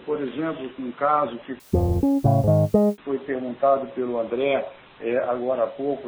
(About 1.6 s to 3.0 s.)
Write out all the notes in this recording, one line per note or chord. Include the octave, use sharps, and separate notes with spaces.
D1 F2 F3
C#4
A2 C#3
G#2 D#3
G#3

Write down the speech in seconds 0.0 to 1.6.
por exemplo, um caso que